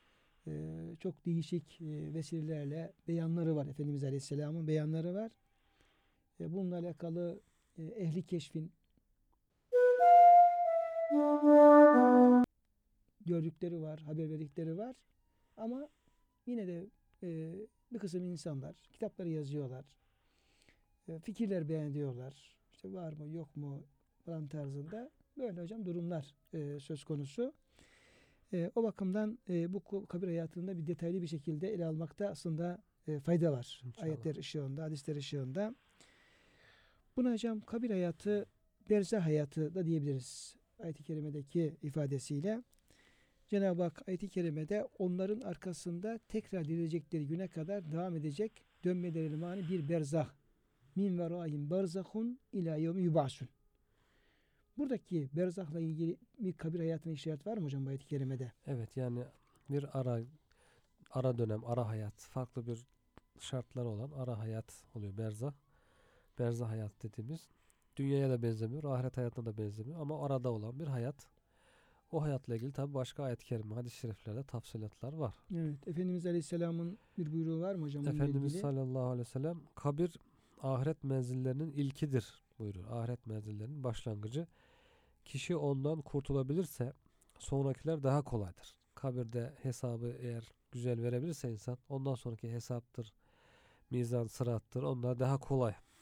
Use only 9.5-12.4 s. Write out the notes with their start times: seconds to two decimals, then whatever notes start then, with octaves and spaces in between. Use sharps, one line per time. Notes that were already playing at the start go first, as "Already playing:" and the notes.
9.73 B4
10.00 F5
10.65 E5
11.11 D4
11.41 D4
11.93 B3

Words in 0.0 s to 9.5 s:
E, çok değişik e, vesilelerle beyanları var. Efendimiz Aleyhisselam'ın beyanları var. E, bununla alakalı e, ehli keşfin